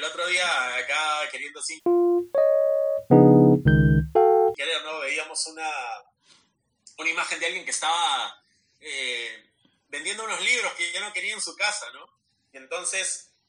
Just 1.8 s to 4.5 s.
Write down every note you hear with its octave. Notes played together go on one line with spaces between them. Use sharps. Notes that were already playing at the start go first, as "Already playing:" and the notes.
F4
C#5 D#5
C#3 F3 B3 D4 D#4 G#4
C#2 D#3 G6
F#4 A4 F5 G5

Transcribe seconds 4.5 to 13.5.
querer, ¿no? veíamos una, una imagen de alguien que estaba eh, vendiendo unos libros que ya no quería en su casa, ¿no? Y entonces